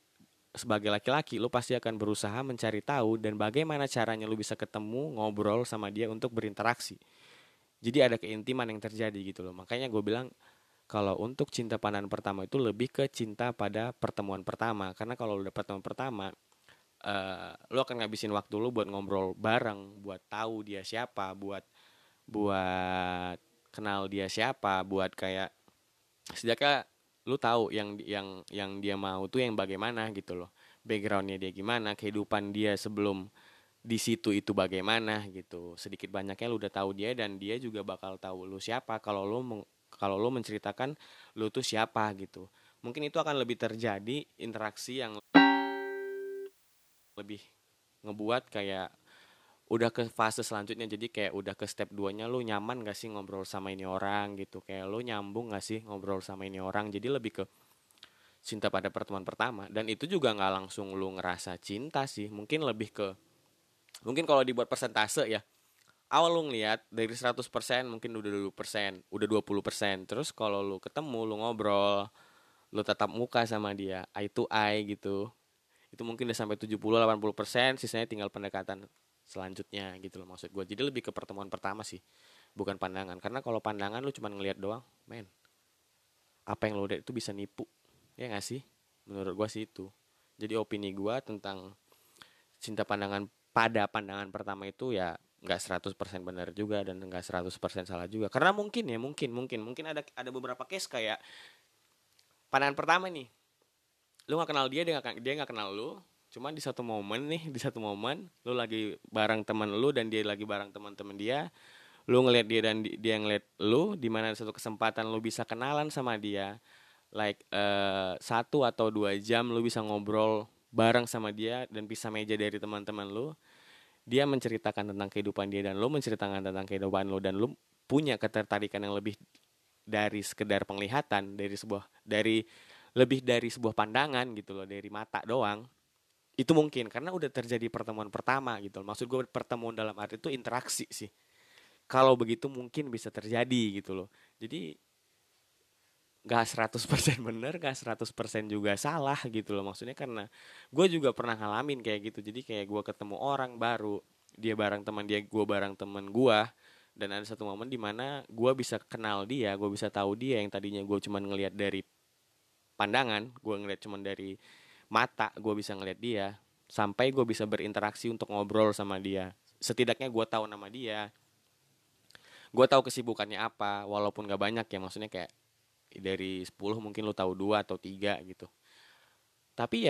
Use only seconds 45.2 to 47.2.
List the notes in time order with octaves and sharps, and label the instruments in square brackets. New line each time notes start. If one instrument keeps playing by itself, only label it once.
[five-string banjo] C#4 G4 A#5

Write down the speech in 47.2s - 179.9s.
lebih ngebuat kayak udah ke fase selanjutnya jadi kayak udah ke step 2 nya lu nyaman gak sih ngobrol sama ini orang gitu kayak lu nyambung gak sih ngobrol sama ini orang jadi lebih ke cinta pada pertemuan pertama dan itu juga nggak langsung lu ngerasa cinta sih mungkin lebih ke mungkin kalau dibuat persentase ya awal lu ngeliat dari 100% mungkin udah 20%, udah 20%. Terus kalau lu ketemu, lu ngobrol, lu tatap muka sama dia, eye to eye gitu. Itu mungkin udah sampai 70 80%, sisanya tinggal pendekatan selanjutnya gitu loh maksud gue. Jadi lebih ke pertemuan pertama sih, bukan pandangan. Karena kalau pandangan lu cuma ngeliat doang, men. Apa yang lu lihat itu bisa nipu. Ya gak sih? Menurut gue sih itu. Jadi opini gue tentang cinta pandangan pada pandangan pertama itu ya nggak 100% benar juga dan nggak 100% salah juga karena mungkin ya mungkin mungkin mungkin ada ada beberapa case kayak pandangan pertama nih lu nggak kenal dia dia nggak dia nggak kenal lu. Cuman di satu momen nih di satu momen lu lagi bareng teman lu dan dia lagi bareng teman-teman dia lu ngeliat dia dan dia ngeliat lu di mana satu kesempatan lu bisa kenalan sama dia like uh, satu atau dua jam lu bisa ngobrol bareng sama dia dan bisa meja dari teman-teman lu dia menceritakan tentang kehidupan dia dan lo menceritakan tentang kehidupan lo dan lo punya ketertarikan yang lebih dari sekedar penglihatan dari sebuah dari lebih dari sebuah pandangan gitu loh dari mata doang itu mungkin karena udah terjadi pertemuan pertama gitu loh. maksud gue pertemuan dalam arti itu interaksi sih. Kalau begitu mungkin bisa terjadi gitu loh. Jadi gak 100% bener gak 100% juga salah gitu loh. Maksudnya karena gue juga pernah ngalamin kayak gitu. Jadi kayak gue ketemu orang baru dia bareng teman dia gue bareng teman gue dan ada satu momen di mana gue bisa kenal dia gue bisa tahu dia yang tadinya gue cuman ngelihat dari pandangan gue ngelihat cuman dari mata gue bisa ngelihat dia sampai gue bisa berinteraksi untuk ngobrol sama dia. Setidaknya gue tahu nama dia. Gue tahu kesibukannya apa walaupun gak banyak ya maksudnya kayak dari 10 mungkin lu tahu dua atau tiga gitu. Tapi